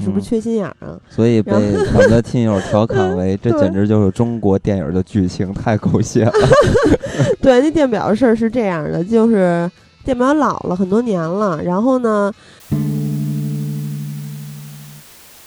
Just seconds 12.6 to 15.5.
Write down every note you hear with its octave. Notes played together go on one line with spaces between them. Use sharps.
D3 G#3 A3